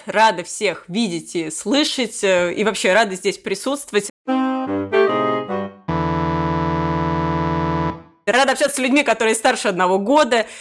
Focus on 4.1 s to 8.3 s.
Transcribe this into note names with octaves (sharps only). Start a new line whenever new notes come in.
C4 D#4
G2
A3 G4
A2 C3 D#4 G#4 C5 D#5
G2 F#4
E2 D3 E3